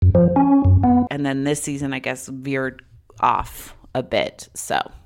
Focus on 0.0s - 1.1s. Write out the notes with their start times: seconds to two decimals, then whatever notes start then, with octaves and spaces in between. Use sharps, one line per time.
0.02 F#2
0.15 F3
0.36 C#4
0.65 F#2
0.84 B3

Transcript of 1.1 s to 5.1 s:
and then this season I guess veered off a bit. So